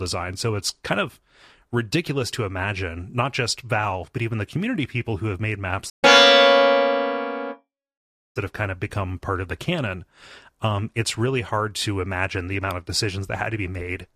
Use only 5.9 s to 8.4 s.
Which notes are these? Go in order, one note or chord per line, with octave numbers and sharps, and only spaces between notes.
A#3 B3 C#4